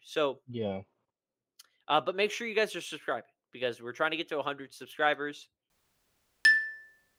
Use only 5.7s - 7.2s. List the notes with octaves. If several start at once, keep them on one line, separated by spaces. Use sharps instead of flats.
A6